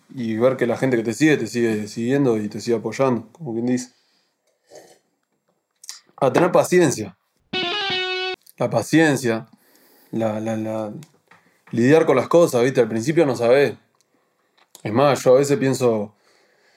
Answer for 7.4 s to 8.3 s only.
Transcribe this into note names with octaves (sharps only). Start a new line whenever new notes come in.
F#4
F4
G#4
G4
F#4